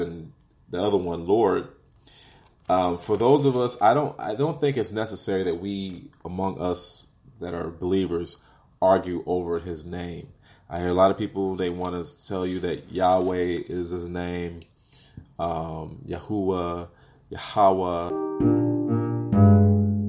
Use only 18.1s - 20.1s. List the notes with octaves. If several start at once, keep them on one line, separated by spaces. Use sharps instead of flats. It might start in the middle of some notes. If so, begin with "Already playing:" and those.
Already playing: D#4 G4
A#2 D4 F4
A#2
G2 G#3